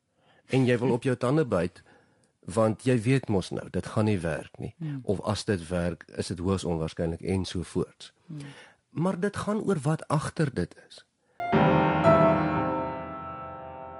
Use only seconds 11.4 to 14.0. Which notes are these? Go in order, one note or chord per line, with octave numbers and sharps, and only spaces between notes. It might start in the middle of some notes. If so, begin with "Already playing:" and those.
Already playing: F5
F1 E2 C3 D#3 G3
F1 E2 C3 D#3 G3 E5
C3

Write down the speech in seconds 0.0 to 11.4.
En jy wil op jou tande byt want jy weet mos nou dit gaan nie werk nie hmm. of as dit werk is dit hoogs onwaarskynlik en so voort. Hmm maar dit gaan oor wat agter dit is.